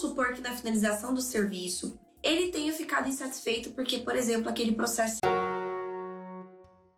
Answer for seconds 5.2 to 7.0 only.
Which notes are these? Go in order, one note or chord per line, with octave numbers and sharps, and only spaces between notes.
F#3 F#4 A#4